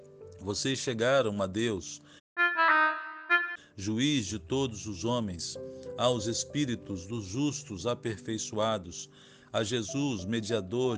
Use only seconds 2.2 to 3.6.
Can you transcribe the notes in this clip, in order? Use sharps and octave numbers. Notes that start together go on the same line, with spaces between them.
F4
E4
D#4
F4